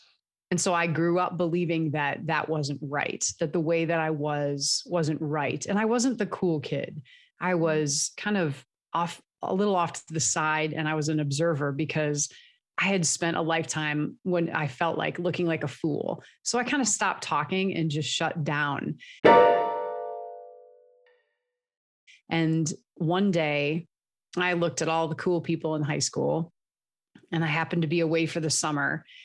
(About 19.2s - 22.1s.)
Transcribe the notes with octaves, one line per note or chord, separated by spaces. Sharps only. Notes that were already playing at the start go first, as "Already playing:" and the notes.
A4 B4 D5 F5 A#5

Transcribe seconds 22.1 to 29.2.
And one day I looked at all the cool people in high school and I happened to be away for the summer.